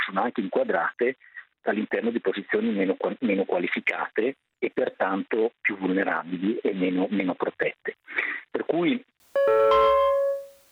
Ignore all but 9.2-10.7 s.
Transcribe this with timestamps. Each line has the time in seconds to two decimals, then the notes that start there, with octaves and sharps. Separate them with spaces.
9.36 C#5
9.47 A4
9.59 C#5
9.71 C6
9.83 C#5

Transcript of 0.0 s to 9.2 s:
sono anche inquadrate all'interno di posizioni meno, meno qualificate e pertanto più vulnerabili e meno, meno protette. Per cui